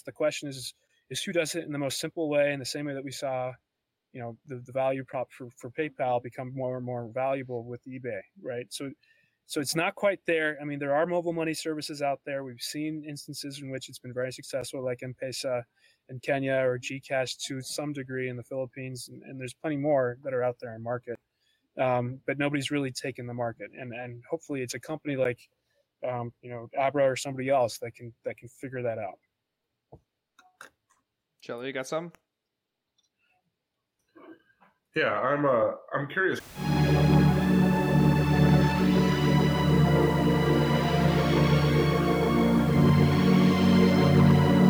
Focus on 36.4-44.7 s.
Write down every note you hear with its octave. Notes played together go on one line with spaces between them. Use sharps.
D#2 D3 F#3 G#5
A5
B5
D#2 D3 F3 A#3
C#6
F#2 D3 F#3 A#3 C6
C#6
C6
B5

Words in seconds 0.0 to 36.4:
The question is is who does it in the most simple way, in the same way that we saw, you know, the, the value prop for, for PayPal become more and more valuable with eBay, right? So so it's not quite there. I mean, there are mobile money services out there. We've seen instances in which it's been very successful, like M-Pesa in Kenya or GCash to some degree in the Philippines, and, and there's plenty more that are out there in market. Um, but nobody's really taken the market, and and hopefully it's a company like, um, you know, Abra or somebody else that can that can figure that out. Shelly, you got some? Yeah, I'm. Uh, I'm curious.